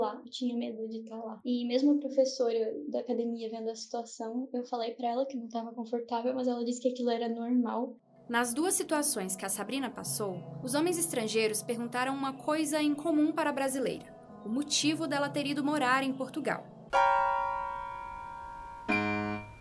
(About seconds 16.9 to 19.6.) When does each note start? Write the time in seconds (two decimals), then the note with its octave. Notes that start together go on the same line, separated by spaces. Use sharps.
16.93 C#5 G5 A#5 B5 F6
18.89 G#2 D7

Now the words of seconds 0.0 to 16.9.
lá, eu tinha medo de estar lá. E mesmo a professora da academia vendo a situação, eu falei para ela que não estava confortável, mas ela disse que aquilo era normal. Nas duas situações que a Sabrina passou, os homens estrangeiros perguntaram uma coisa em comum para a brasileira: o motivo dela ter ido morar em Portugal.